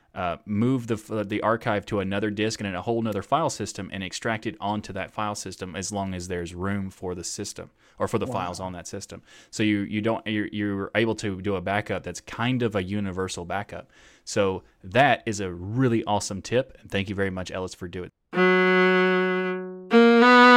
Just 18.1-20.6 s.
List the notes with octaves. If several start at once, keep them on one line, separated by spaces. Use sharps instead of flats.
F#3
A#3
B3